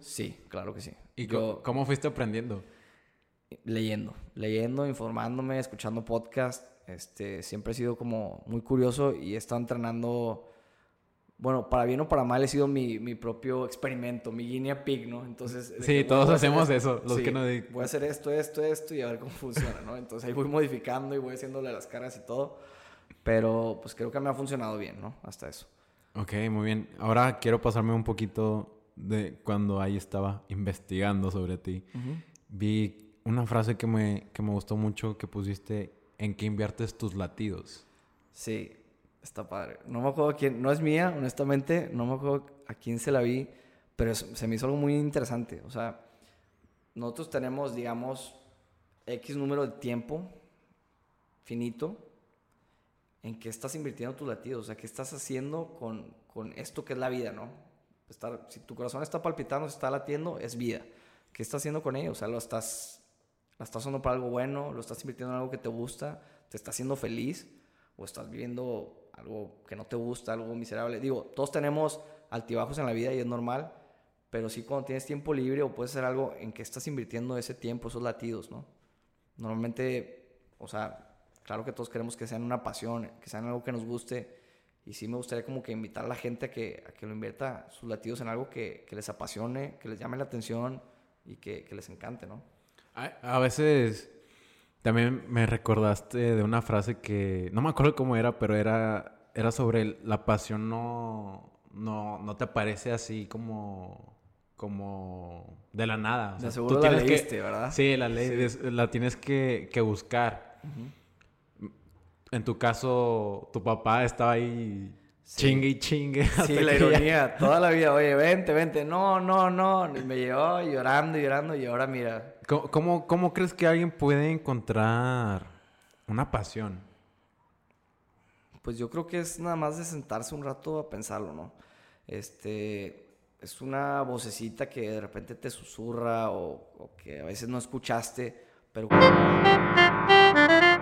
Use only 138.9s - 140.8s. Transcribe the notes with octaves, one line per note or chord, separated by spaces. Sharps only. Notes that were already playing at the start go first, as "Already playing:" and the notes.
Already playing: A1 G2 D3 F3
C5
G4
F4
G4
D4
E4
F4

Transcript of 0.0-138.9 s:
Sí, claro que sí. ¿Y cómo fuiste aprendiendo? Leyendo, leyendo, informándome, escuchando podcast. Este, siempre he sido como muy curioso y he estado entrenando, bueno, para bien o para mal he sido mi, mi propio experimento, mi guinea pig, ¿no? Entonces... Sí, todos hacemos eso, los que no... Voy a hacer esto, esto, esto y a ver cómo funciona, ¿no? Entonces ahí voy modificando y voy haciéndole las caras y todo. Pero pues creo que me ha funcionado bien, ¿no? Hasta eso. Ok, muy bien. Ahora quiero pasarme un poquito de cuando ahí estaba investigando sobre ti. Vi una frase que me, que me gustó mucho que pusiste en que inviertes tus latidos. Sí, está padre. No me acuerdo quién, no es mía, honestamente, no me acuerdo a quién se la vi, pero se me hizo algo muy interesante. O sea, nosotros tenemos, digamos, X número de tiempo finito en qué estás invirtiendo tus latidos, o sea, qué estás haciendo con, con esto que es la vida, ¿no? Estar, si tu corazón está palpitando, está latiendo, es vida. ¿Qué estás haciendo con ello? O sea, lo estás, la estás usando para algo bueno, lo estás invirtiendo en algo que te gusta, te está haciendo feliz, o estás viviendo algo que no te gusta, algo miserable. Digo, todos tenemos altibajos en la vida y es normal, pero sí cuando tienes tiempo libre o puedes hacer algo en que estás invirtiendo ese tiempo, esos latidos, ¿no? Normalmente, o sea, claro que todos queremos que sean una pasión, que sean algo que nos guste. Y sí me gustaría como que invitar a la gente a que, a que lo invierta sus latidos en algo que, que les apasione, que les llame la atención y que, que les encante, ¿no? A, veces también me recordaste de una frase que no me acuerdo cómo era, pero era, era sobre la pasión no, no, no te aparece así como como de la nada. O sea, tú la leíste, ¿verdad? Sí, la ley la tienes que, que buscar en tu caso, tu papá estaba ahí chingue y chingue. Sí, la ironía, toda la vida, oye, vente, vente, no, no, no. Y me llevó llorando, llorando y ahora mira. ¿Cómo, cómo, crees que alguien puede encontrar una pasión? Pues yo creo que es nada más de sentarse un rato a pensarlo, ¿no? Este, es una vocecita que de repente te susurra o, que a veces no escuchaste, pero